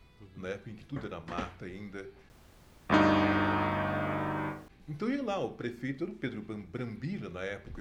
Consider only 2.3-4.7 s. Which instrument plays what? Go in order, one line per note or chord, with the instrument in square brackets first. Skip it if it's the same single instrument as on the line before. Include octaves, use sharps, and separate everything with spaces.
[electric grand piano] G1 D2 G2 D#4